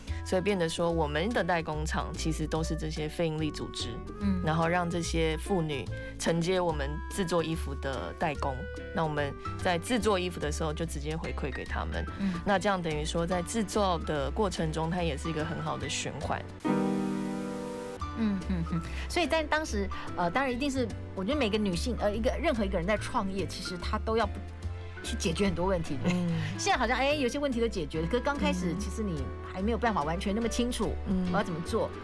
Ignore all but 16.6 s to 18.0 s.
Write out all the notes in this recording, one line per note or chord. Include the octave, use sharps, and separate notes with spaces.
D#3 G3 B3 D#4